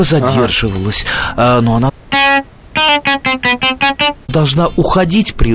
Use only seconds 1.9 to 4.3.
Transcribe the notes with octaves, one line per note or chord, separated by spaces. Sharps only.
C#4
D#4
D4
C#4
C4
B3
C4
C#4
D4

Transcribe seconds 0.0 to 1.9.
задерживалась, ага. но она